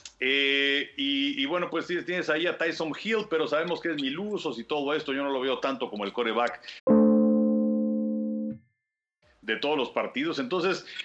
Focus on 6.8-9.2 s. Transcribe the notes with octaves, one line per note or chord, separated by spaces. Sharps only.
A3 D4 C5